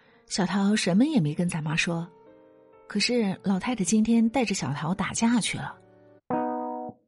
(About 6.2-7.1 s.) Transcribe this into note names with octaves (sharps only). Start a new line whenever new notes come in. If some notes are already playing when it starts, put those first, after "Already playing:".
B3 D#4